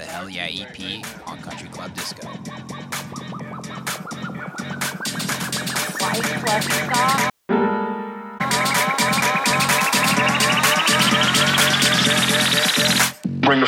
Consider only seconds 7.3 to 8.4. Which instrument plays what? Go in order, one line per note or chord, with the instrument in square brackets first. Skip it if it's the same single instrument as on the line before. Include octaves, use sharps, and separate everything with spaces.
[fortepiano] G3 G#3 A#3 A4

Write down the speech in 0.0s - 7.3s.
the Hell Yeah EP on Country Club Disco.